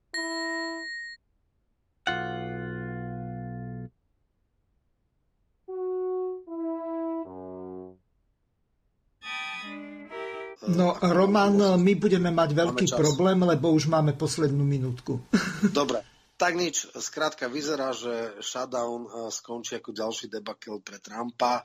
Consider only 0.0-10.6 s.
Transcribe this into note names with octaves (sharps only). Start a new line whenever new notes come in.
E4 A#6
B1 G#2 F4 F#5
F#4
E4
F#2
G5 A5 B5 D#6 G#6 A6
G#3 D4
E4 G4 A#4